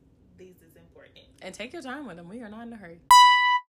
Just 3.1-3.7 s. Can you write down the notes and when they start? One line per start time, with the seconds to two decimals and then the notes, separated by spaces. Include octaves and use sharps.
3.11 B5